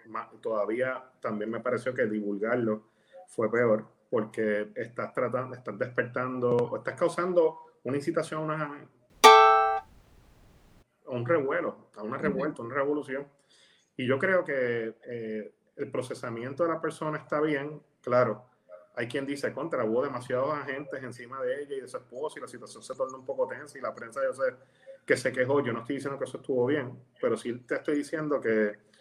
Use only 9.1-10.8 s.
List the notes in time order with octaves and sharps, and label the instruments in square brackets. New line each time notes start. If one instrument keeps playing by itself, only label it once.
[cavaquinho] A4 E5 G5 D6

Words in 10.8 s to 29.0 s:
a un revuelo, a una revuelta, una revolución. Y yo creo que eh, el procesamiento de la persona está bien, claro. Hay quien dice contra, hubo demasiados agentes encima de ella y de su esposo y la situación se tornó un poco tensa y la prensa yo sé que se quejó. Yo no estoy diciendo que eso estuvo bien, pero sí te estoy diciendo que